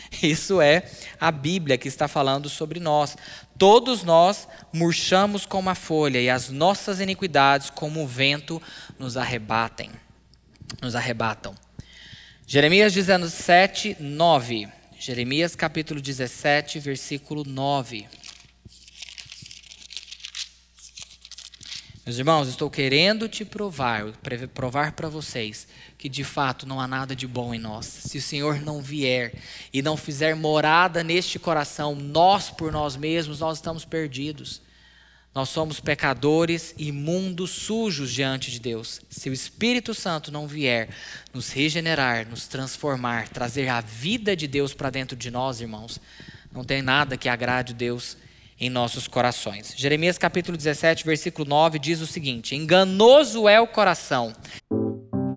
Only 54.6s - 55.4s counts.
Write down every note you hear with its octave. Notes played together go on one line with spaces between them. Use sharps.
A2 A3 C4 G4
C3 G3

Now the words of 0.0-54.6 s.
Isso é a Bíblia que está falando sobre nós. Todos nós murchamos como a folha, e as nossas iniquidades, como o vento, nos arrebatem. Nos arrebatam. Jeremias 17, 9. Jeremias capítulo 17, versículo 9. Meus irmãos, estou querendo te provar, provar para vocês que de fato não há nada de bom em nós. Se o Senhor não vier e não fizer morada neste coração, nós por nós mesmos, nós estamos perdidos. Nós somos pecadores, imundos, sujos diante de Deus. Se o Espírito Santo não vier nos regenerar, nos transformar, trazer a vida de Deus para dentro de nós, irmãos, não tem nada que agrade Deus em nossos corações. Jeremias capítulo 17, versículo 9 diz o seguinte: Enganoso é o coração,